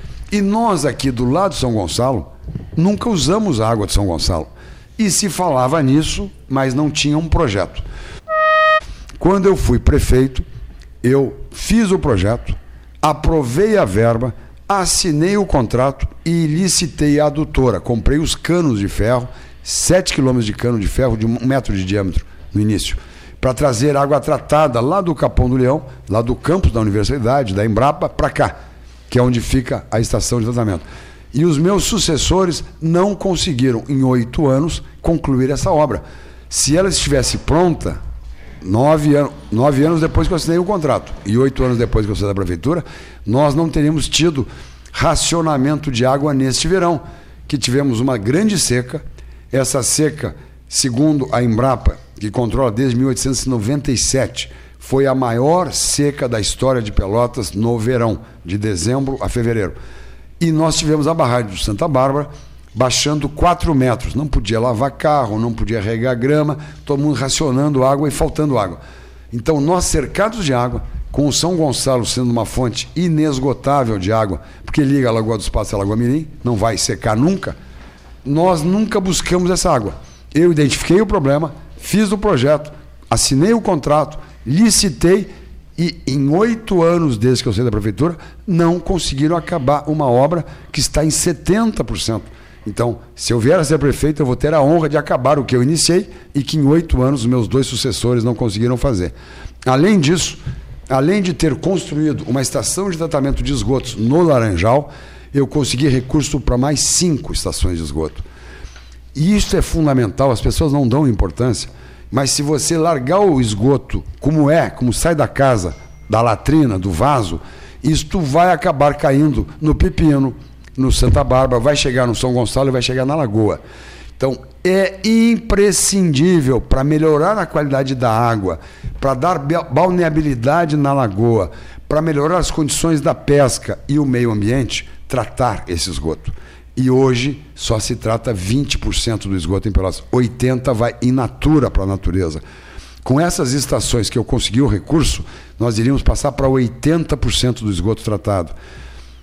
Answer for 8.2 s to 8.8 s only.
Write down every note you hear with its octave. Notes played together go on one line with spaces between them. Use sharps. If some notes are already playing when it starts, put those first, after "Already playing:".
D#5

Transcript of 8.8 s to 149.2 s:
Quando eu fui prefeito, eu fiz o projeto, aprovei a verba, assinei o contrato e licitei a adutora. Comprei os canos de ferro, 7 quilômetros de cano de ferro de um metro de diâmetro no início, para trazer água tratada lá do Capão do Leão, lá do campus da universidade, da Embrapa, para cá, que é onde fica a estação de tratamento. E os meus sucessores não conseguiram, em oito anos, concluir essa obra. Se ela estivesse pronta, nove, nove anos depois que eu assinei o contrato e oito anos depois que eu saí da prefeitura, nós não teríamos tido racionamento de água neste verão, que tivemos uma grande seca. Essa seca, segundo a Embrapa, que controla desde 1897, foi a maior seca da história de Pelotas no verão, de dezembro a fevereiro. E nós tivemos a barragem de Santa Bárbara baixando 4 metros. Não podia lavar carro, não podia regar grama, todo mundo racionando água e faltando água. Então, nós cercados de água, com o São Gonçalo sendo uma fonte inesgotável de água, porque liga a Lagoa dos Passos a Lagoa Mirim, não vai secar nunca, nós nunca buscamos essa água. Eu identifiquei o problema, fiz o projeto, assinei o contrato, licitei e em oito anos desde que eu saí da prefeitura, não conseguiram acabar uma obra que está em 70%. Então, se eu vier a ser prefeito, eu vou ter a honra de acabar o que eu iniciei e que em oito anos os meus dois sucessores não conseguiram fazer. Além disso, além de ter construído uma estação de tratamento de esgotos no Laranjal, eu consegui recurso para mais cinco estações de esgoto. E isso é fundamental, as pessoas não dão importância, mas se você largar o esgoto como é, como sai da casa, da latrina, do vaso, isto vai acabar caindo no pepino, no Santa Bárbara, vai chegar no São Gonçalo e vai chegar na Lagoa. Então, é imprescindível para melhorar a qualidade da água, para dar balneabilidade na lagoa, para melhorar as condições da pesca e o meio ambiente, tratar esse esgoto. E hoje só se trata 20% do esgoto em Pelotas, 80% vai in natura para a natureza. Com essas estações que eu consegui o recurso, nós iríamos passar para 80% do esgoto tratado.